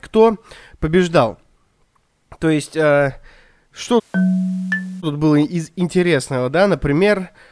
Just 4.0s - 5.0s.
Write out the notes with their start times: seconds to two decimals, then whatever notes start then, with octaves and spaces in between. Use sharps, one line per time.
4.14 F#3
4.72 A6